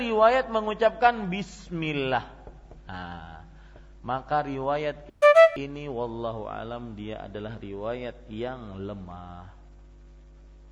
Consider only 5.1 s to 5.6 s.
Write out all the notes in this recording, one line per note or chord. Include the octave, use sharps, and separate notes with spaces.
D5
E5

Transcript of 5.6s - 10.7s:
ini wallahu alam dia adalah riwayat yang lemah